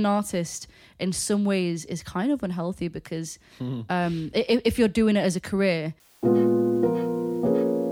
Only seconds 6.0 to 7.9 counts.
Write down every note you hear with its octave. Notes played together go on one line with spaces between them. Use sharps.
A#2 G#3 B3 F4
F3 B3 F4 A#4
F3 A#3 C#4 G#4 B4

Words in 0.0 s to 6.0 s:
an artist in some ways is kind of unhealthy because um i- if you're doing it as a career